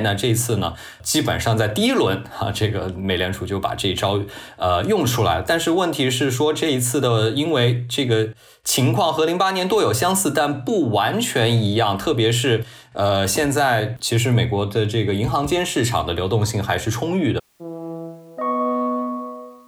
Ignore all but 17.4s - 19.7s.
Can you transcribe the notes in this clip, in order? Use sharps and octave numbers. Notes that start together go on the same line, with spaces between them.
E3
B3 D#5 C#6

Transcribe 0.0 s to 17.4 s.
那这一次呢，基本上在第一轮啊，这个美联储就把这一招呃用出来。但是问题是说，这一次的因为这个情况和零八年多有相似，但不完全一样，特别是。呃，现在其实美国的这个银行间市场的流动性还是充裕的。